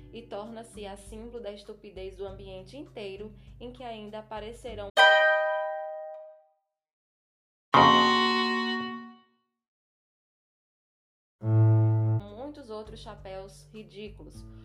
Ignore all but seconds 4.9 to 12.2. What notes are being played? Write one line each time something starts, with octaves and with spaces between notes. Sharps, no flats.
D#5 G5 B5
F2 C#3 A#3 F#4 C6
A2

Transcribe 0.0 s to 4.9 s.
e torna-se a símbolo da estupidez do ambiente inteiro, em que ainda aparecerão